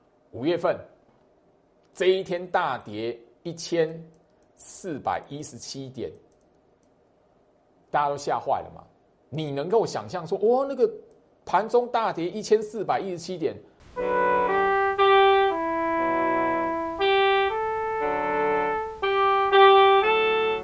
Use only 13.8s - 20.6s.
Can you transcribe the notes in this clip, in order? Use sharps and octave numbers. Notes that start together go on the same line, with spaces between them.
F#2 D3 F#3 B4
G4
G4
E4
B2 F#3
G4
A4
F#2 D3 F#3
G4
G4
A2 F#3 A4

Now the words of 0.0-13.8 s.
五月份这一天大跌一千四百一十七点，大家都吓坏了嘛？你能够想象说，哇，那个盘中大跌一千四百一十七点